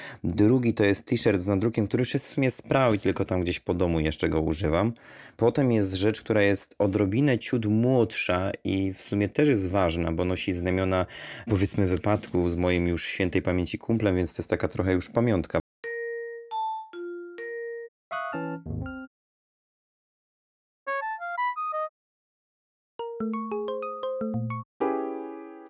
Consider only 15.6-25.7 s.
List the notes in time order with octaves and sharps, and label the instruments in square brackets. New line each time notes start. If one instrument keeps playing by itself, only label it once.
[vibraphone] A#4
A5
F4
A#4
[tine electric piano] E5 F5 C#6 D#6 F#6
E3 C#4 A5 F6
G#1 D#2
C4 F6
[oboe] C#5
A5
F5
B5
D#6
D#5
[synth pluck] A#4
A3
C#6
G#4
C5
D#6
C5
A3
A#2
C#6
[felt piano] C#4 E4 G4 G#4 B4